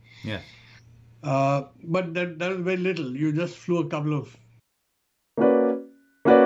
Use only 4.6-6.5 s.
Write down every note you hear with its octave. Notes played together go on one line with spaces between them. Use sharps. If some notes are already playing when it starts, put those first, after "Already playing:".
A#3 C#4 F#4 B4 D5
A#3 C#4 F#4 B4 D5